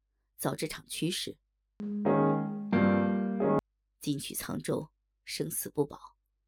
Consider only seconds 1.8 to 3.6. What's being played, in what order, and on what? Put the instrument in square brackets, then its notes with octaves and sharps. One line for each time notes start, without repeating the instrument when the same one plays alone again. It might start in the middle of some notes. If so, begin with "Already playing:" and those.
Already playing: [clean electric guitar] G#3
[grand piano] D#3 A#3 C#4 G#4
[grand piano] G2 F3 C4 [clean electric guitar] G3 A#3
[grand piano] D#3 G#3 C#4 G#4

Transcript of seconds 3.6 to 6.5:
今去沧州，生死不保，